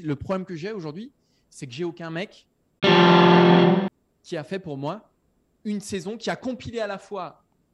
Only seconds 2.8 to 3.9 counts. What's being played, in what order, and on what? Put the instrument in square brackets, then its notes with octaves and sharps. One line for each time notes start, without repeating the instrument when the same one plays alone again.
[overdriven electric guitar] F3 G3